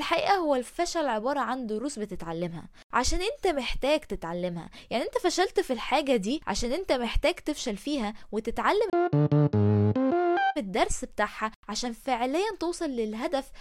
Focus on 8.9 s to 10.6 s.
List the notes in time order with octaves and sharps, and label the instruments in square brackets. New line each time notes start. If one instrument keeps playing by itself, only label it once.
[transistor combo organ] F4
D3
D3
G#2
C4
F4
G5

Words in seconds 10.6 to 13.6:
الدرس بتاعها عشان فعليا توصل للهدف